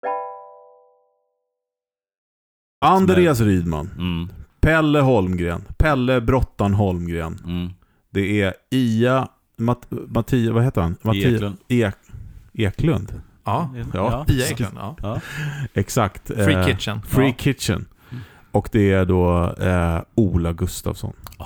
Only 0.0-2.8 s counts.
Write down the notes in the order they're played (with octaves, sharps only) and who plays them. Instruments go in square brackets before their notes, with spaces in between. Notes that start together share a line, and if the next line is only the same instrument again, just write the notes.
[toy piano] B4 D5 E5 G5 A5 B5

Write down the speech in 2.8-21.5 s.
Andreas Rydman. Med, mm, Pelle Holmgren. Pelle Brottan Holmgren. mm. Det är Ia... Matt, Mattia, vad heter han? Mattia, Eklund. Ek, Eklund. Ja. Ja. Pia Eklund, ja. Ja. Exakt. Free Eh, Kitchen. Free Ja. Kitchen. Och det är då eh, Ola Gustafsson.